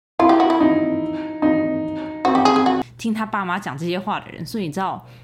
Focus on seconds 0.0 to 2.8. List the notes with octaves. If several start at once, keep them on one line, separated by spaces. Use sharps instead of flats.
E4 F4
G4
F#4
E4
D#4
D#4
C4 F#4
G4
G#4
G#4
F#4